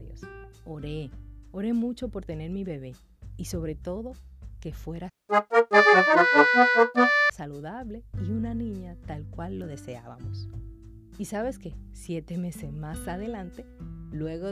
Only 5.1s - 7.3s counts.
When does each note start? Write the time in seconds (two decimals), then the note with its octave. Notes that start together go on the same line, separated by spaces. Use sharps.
5.32 G#3 G#4
5.53 A#3 A#4
5.73 G#3 G#4 D5
5.86 G#4
5.93 F#3 F#4
6.08 D#4
6.15 F3 F4 B4
6.34 D3 D4
6.56 B3
6.76 A#3
6.97 B3 D5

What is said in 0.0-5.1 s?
Dios. Oré, oré mucho por tener mi bebé y sobre todo que fuera